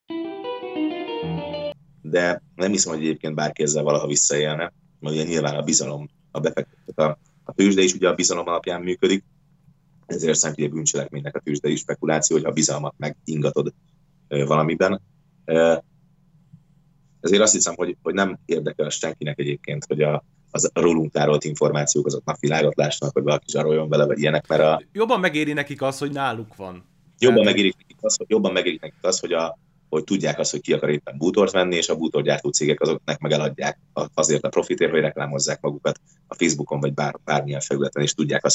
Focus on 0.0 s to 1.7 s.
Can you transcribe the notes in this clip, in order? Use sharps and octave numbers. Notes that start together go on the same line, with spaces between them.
E4
G4
B4
F#4
D#4
F4
A#4
E2
D4
D5